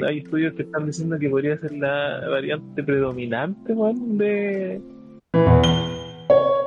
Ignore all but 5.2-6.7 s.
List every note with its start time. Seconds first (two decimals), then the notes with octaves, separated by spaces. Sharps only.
5.34 E3
5.46 E2
5.64 G7
6.30 C#5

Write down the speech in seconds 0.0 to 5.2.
hay estudios que están diciendo que podría ser la variante predominante, weón, de,